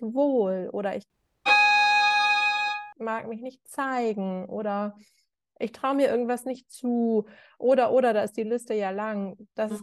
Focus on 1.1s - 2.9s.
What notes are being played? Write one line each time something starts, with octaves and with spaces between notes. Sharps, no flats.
G#5 D#6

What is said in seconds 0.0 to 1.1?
wohl oder ich